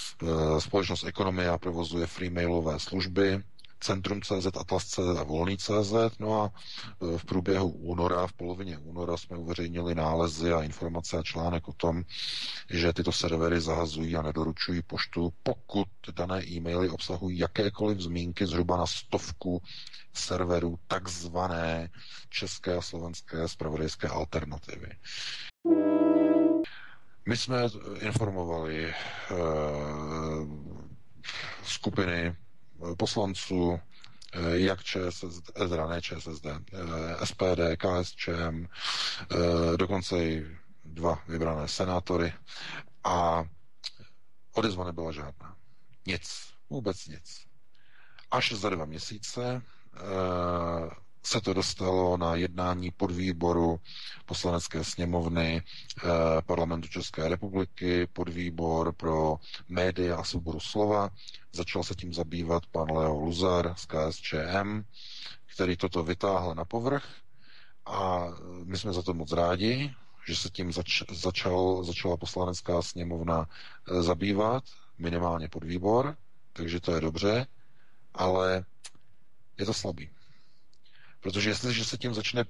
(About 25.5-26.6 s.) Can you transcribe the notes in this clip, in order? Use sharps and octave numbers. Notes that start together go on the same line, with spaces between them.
G2 D#4 E4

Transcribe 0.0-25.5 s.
Společnost Ekonomia provozuje freemailové služby, Centrum CZ, Atlas CZ a Volný CZ. No a e, v průběhu února, v polovině února jsme uveřejnili nálezy a informace a článek o tom, že tyto servery zahazují a nedoručují poštu, pokud dané e-maily obsahují jakékoliv zmínky zhruba na stovku serverů takzvané české a slovenské spravodajské alternativy.